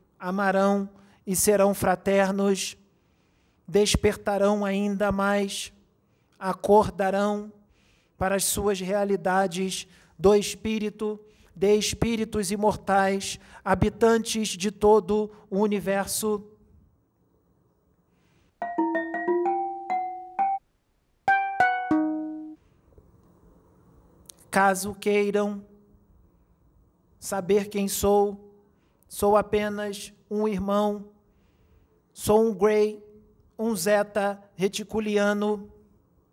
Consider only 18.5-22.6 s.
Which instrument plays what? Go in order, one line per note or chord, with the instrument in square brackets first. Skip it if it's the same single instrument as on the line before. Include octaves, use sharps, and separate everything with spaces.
[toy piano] F5
E4
E5
F5
F4
G5
F#5
G5
[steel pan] G5
F#5
D#4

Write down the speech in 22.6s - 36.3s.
Caso queiram saber quem sou, sou apenas um irmão, sou um Grey, um Zeta reticuliano,